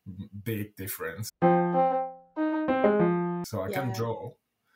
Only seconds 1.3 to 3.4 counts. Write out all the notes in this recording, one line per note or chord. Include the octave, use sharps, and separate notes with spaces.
F3 C4
C4
D#4
C4
G#3
F3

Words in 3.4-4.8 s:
So I Yeah. can draw